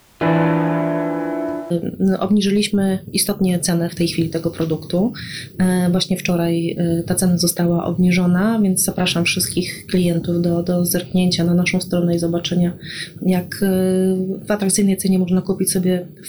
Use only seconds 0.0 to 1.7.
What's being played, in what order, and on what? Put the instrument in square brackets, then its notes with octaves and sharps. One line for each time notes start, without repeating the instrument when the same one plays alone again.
[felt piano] E3 [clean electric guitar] F3 D4 E4